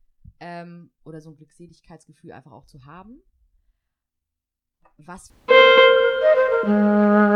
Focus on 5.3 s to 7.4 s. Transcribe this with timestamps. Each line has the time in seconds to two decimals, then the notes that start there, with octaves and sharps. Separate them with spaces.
5.49 A#4 C5
6.22 D#5
6.36 C5
6.50 A#4
6.65 G#3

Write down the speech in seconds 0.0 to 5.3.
Ähm, oder so ein Glückseligkeitsgefühl einfach auch zu haben. Was